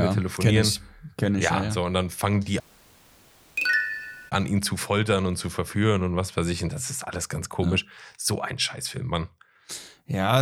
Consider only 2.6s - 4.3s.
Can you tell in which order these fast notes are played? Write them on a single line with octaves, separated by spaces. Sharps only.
D#7 E7 F#6 A#6 A6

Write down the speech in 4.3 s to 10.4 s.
an, ihn zu foltern und zu verführen und was weiß ich. Und das ist alles ganz komisch. So ein Scheißfilm, Mann. Ja,